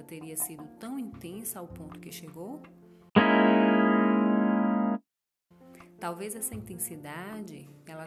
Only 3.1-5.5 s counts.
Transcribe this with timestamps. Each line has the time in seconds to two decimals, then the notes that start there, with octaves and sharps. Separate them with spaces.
3.16 G#3 A#3 C#4 D#4 E4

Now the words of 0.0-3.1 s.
teria sido tão intensa ao ponto que chegou?